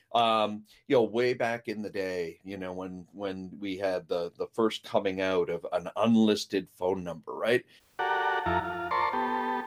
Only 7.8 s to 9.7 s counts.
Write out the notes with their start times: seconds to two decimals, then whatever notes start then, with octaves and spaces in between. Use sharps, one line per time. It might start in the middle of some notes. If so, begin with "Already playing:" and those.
7.99 F#4 G4 A4 A#4 D5 F#5
8.46 F2 E4 F4 A4 A#5
8.64 F4
8.91 A#4 C5 D5 A5 C6 C#6
9.13 B3 G4 A4